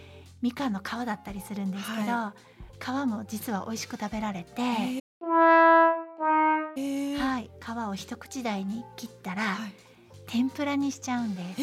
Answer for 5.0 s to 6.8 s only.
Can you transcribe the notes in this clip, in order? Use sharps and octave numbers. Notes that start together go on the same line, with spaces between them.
E4
D#4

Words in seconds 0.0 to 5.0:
みかんの皮だったりするんですけど、は皮も実は美味しく食べられて、